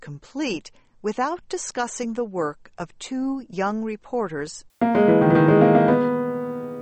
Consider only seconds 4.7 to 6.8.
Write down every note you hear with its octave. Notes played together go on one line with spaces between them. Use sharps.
A#3
G#3
E3
D#3
E3
D#3
G#3
A#3
A#3
B3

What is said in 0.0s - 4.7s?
complete without discussing the work of two young reporters